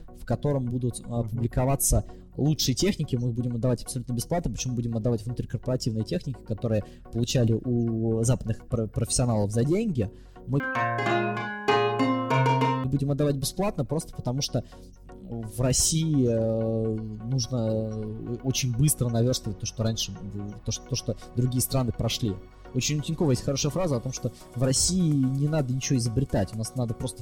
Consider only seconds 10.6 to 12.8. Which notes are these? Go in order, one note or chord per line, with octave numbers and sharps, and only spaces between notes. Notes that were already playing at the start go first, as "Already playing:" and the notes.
Already playing: C4
A#2
G#4
G#3 F4
G#3
A#2 G#4
C4
C3 A#4
A#4
C4 A#4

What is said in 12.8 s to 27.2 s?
их будем отдавать бесплатно просто потому, что в России э, нужно очень быстро наверстывать то, что раньше, то, что, то, что другие страны прошли. Очень у Тинькова есть хорошая фраза о том, что в России не надо ничего изобретать, у нас надо просто